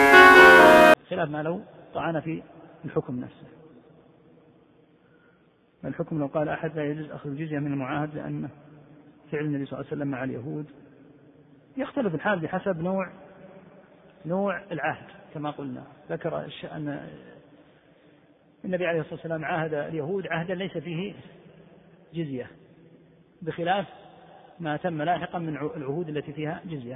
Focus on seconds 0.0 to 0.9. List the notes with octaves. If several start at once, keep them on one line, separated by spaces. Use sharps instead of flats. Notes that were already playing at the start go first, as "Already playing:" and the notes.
Already playing: C#3
C4 F#4
F2 F#4
A#3 D#4